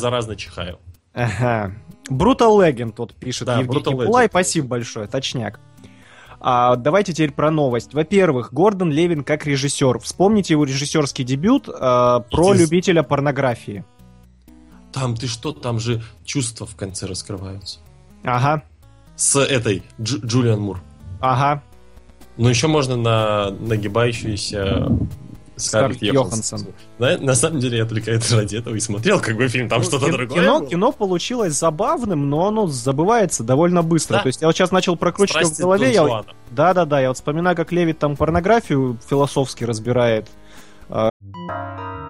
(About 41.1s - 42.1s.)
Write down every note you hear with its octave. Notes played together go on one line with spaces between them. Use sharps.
G2
F3 B5
G2 C#4 D#4 E4 F5 C6 G6
A#4 A#5 B5 D#6
D#2 D3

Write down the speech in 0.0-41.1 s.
заразно чихаю. Ага. Brutal Legend тут пишет Да, Евгений Brutal Пулай. Legend. Спасибо большое, точняк. А, давайте теперь про новость. Во-первых, Гордон Левин как режиссер. Вспомните его режиссерский дебют а, про Иди любителя порнографии. Там ты что, там же чувства в конце раскрываются. Ага, С этой Дж- Джулиан Мур. ага. Но еще можно на нагибающуюся Скарлетт Йоханссон. На, на самом деле я только это ради этого и смотрел, как бы фильм, там что-то Кин- другое. кино, было. кино получилось забавным, но оно забывается довольно быстро. Да. То есть я вот сейчас начал прокручивать Страсти в голове. Я... Жуана. Да-да-да, я вот вспоминаю, как Левит там порнографию философски разбирает, э,